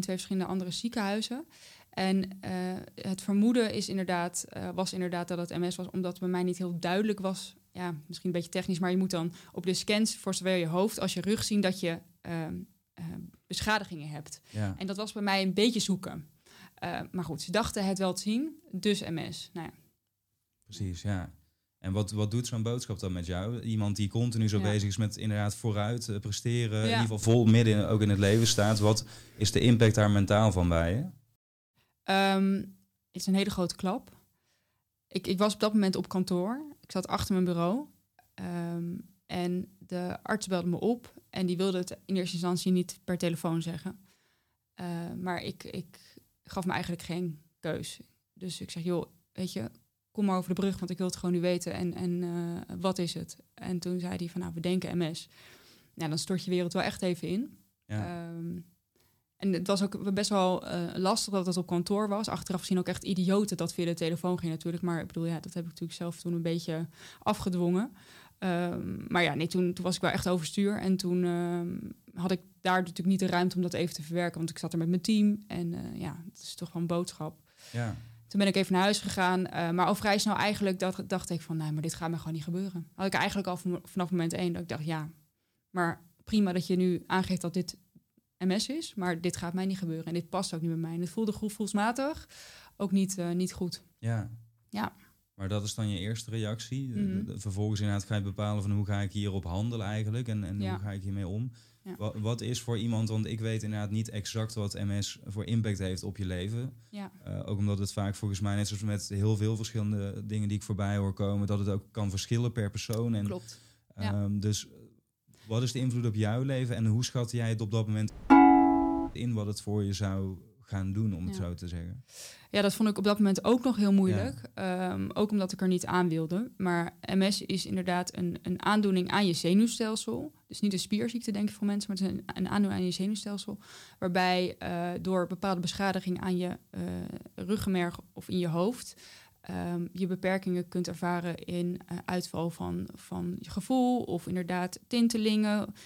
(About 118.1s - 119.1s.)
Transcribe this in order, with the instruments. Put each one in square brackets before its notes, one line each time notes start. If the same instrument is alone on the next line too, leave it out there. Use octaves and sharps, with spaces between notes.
[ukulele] C#4 E4 F#5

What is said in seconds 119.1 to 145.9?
in wat het voor je zou gaan doen, om het ja. zo te zeggen? Ja, dat vond ik op dat moment ook nog heel moeilijk. Ja. Um, ook omdat ik er niet aan wilde. Maar MS is inderdaad een, een aandoening aan je zenuwstelsel. Dus niet een spierziekte, denk ik voor mensen, maar het is een, een aandoening aan je zenuwstelsel. Waarbij uh, door bepaalde beschadiging aan je uh, ruggenmerg of in je hoofd. Um, je beperkingen kunt ervaren in uh, uitval van, van je gevoel of inderdaad tintelingen.